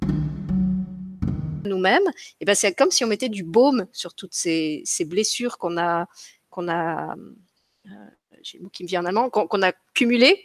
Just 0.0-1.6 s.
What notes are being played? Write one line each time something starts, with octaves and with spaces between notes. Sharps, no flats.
F#3
D#3
F#3
D3
D#3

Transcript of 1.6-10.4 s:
nous-mêmes, et eh ben c'est comme si on mettait du baume sur toutes ces, ces blessures qu'on a qu'on a euh, j'ai le mot qui me vient en allemand, qu'on a cumulé,